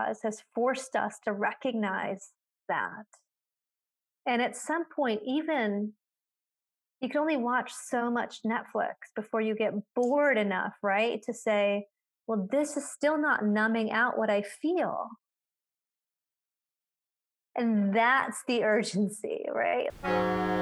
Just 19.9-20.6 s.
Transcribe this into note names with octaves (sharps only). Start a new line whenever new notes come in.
G#2 F#3 C#4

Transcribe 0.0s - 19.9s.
has forced us to recognize that. And at some point, even you can only watch so much Netflix before you get bored enough, right? To say, well, this is still not numbing out what I feel. And that's the urgency, right?